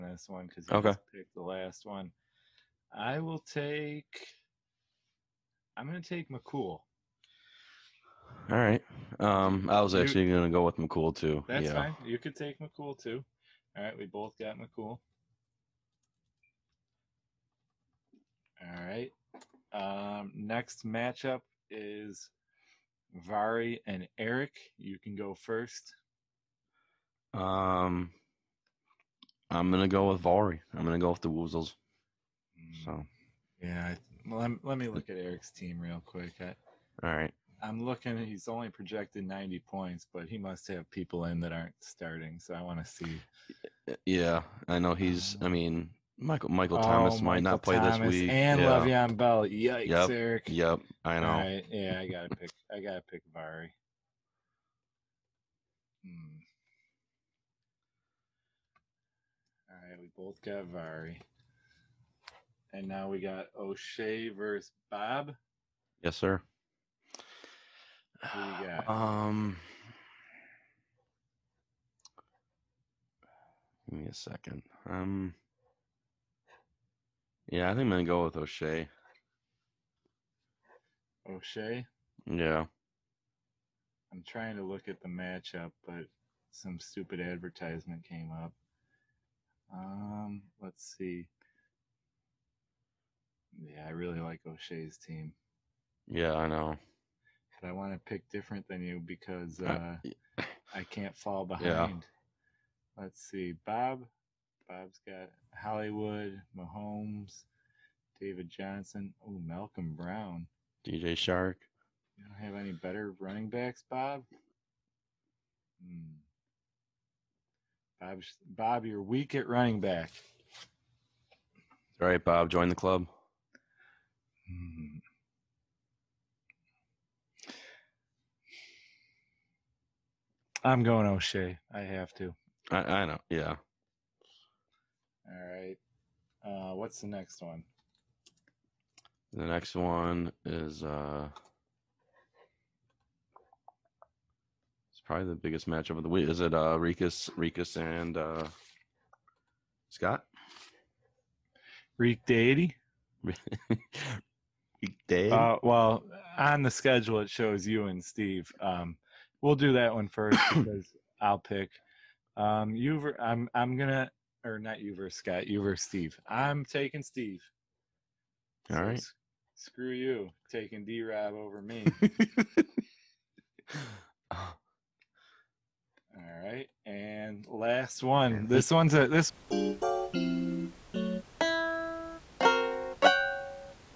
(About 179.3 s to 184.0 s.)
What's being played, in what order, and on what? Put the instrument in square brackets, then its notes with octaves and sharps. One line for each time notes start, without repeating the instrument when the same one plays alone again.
[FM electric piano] G3 D4 F4 G#4
F#4 A4 C#5 F5 G5 D6
F3 C4 E4
F#3 A3 C#5
[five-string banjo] E4
C4 F#4 A#4
C#5 D#5 E5 F#5 G5